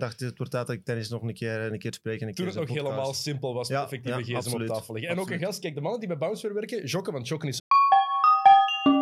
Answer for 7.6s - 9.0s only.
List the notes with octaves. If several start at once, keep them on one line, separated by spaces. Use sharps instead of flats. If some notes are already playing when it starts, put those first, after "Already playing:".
C#6
G5
D#6
G5
F7
C#4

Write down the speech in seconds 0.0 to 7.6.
dacht, het wordt tijd dat ik tennis nog een keer, een keer spreek. En een Toen keer het nog podcast. helemaal simpel was, effectieve ja, absoluut. op tafel leggen. En ook een gast, kijk, de mannen die bij Bounceware werken, Jokke, want Jokke is